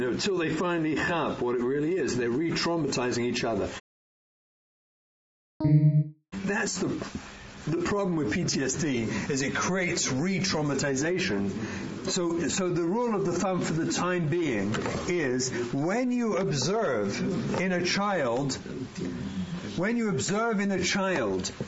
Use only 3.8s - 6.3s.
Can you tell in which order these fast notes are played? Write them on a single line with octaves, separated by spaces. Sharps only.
D#4 D3 D#3